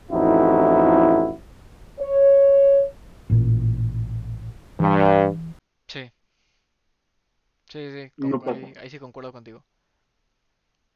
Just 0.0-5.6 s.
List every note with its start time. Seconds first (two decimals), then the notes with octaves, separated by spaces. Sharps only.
0.11 A1 F2 D#4 E4 F#4
1.99 C#5
3.30 A1 A#2
4.80 G2 E3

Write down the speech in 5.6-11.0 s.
Sí, sí, sí, No con- pasa. ahí, ahí sí concuerdo contigo.